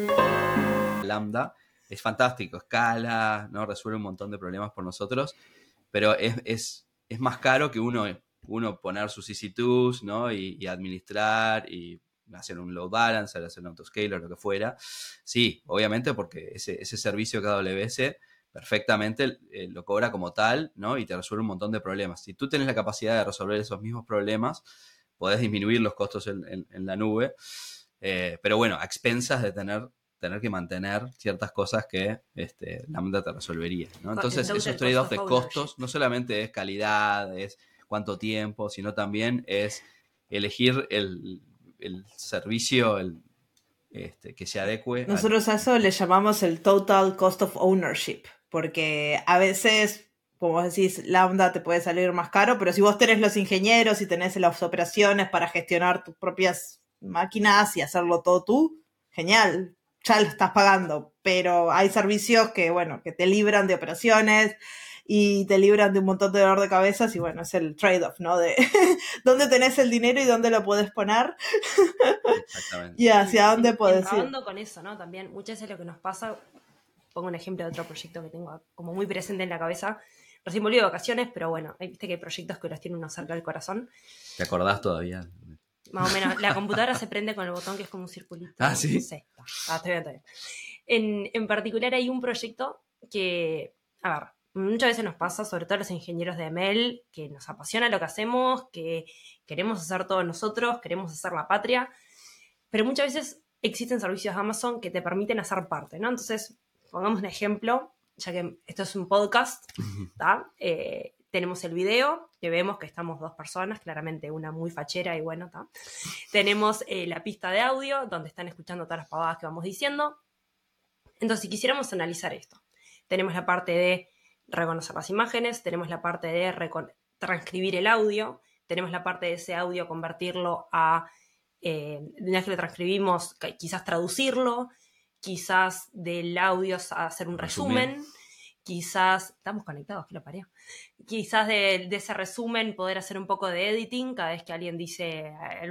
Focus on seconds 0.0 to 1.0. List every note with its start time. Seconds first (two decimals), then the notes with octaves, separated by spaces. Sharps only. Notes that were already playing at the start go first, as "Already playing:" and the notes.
Already playing: G#3
0.09 C#5
0.18 G#1 C5
0.56 G#2